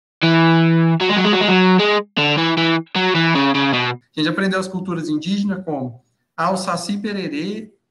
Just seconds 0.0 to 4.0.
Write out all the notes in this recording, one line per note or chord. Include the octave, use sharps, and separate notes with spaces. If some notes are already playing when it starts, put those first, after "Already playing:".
E3
F#3
G#3
F#3
G#3
F#3
G#3
F#3
G#3
D3
E3
E3
F#3
E3
C#3
C#3
B2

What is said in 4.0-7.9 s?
A gente aprendeu as culturas indígenas como ah, o Saci Pererê